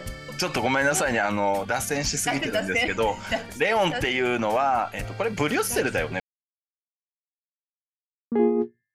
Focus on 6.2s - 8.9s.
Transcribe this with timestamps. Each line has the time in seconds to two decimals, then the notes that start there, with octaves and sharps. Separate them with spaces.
8.32 A#3
8.36 G#4
8.39 F4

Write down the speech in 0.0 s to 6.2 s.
ーちょっとごめんなさいね。あの脱線しすぎてるんですけどレオンっていうのは、えっとこれブリュッセルだよね。